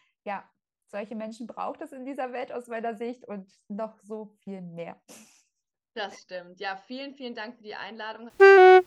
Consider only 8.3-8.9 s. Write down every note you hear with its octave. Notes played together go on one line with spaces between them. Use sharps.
G4
F#4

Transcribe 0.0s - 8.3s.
ja, solche Menschen braucht es in dieser Welt aus meiner Sicht und noch so viel mehr. Das stimmt. Ja, vielen, vielen Dank für die Einladung.